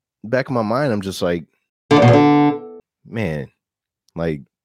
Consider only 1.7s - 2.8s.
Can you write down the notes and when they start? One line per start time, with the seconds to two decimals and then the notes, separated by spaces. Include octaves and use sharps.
1.91 D3
1.96 E2
2.02 B2
2.08 E2
2.13 D3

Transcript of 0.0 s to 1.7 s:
back in my mind, I'm just like,